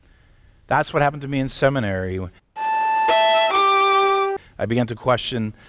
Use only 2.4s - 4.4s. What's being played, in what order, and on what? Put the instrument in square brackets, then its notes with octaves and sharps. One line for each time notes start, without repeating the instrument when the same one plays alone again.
[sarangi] A5
[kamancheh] E5
[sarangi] G4 [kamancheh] D6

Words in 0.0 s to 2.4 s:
That's what happened to me in seminary.